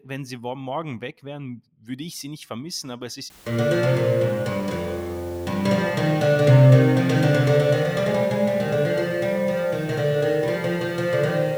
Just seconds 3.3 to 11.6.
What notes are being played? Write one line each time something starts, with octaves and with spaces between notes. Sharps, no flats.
A#2
D3
F3
C3
A#2
G#2
G2
G2
F2
G2
G3
F3
D#3
D3
D3
C3
D#3
F3
D#3
D3
C3
D3
D3
D#3
F3
G3
G#3
G3
G#3
G3
D#3
D3
F3
F3
G3
F3
D#3
D#3
D3
D#3
G3
F3
F3
F3
F3
D3
D#3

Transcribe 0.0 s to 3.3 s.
wenn sie morgen weg wären, würde ich sie nicht vermissen, aber es ist